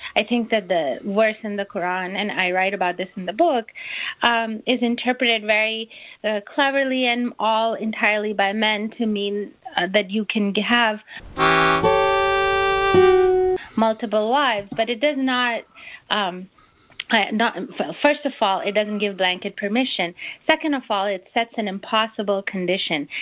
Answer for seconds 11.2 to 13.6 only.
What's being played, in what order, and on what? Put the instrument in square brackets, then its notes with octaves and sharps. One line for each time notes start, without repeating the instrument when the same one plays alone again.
[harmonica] E3 C#4 G4
[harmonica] G4 [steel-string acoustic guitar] A4 C#5
[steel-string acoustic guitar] F#4